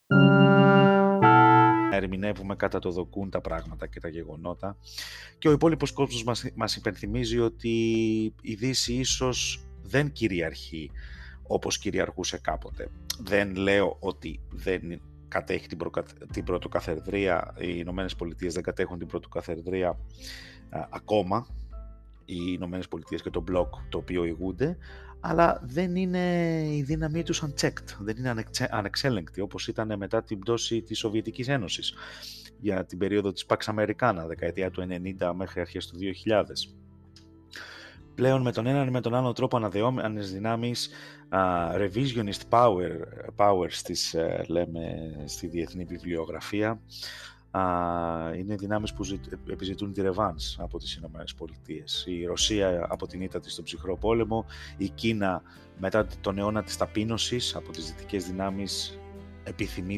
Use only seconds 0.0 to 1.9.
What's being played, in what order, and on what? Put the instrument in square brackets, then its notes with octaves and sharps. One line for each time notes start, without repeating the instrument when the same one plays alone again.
[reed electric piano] C#3 F#3 C#4 [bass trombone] G3 [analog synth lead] F6
[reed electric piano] B2 F#5 F6 [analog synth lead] E4 [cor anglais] A4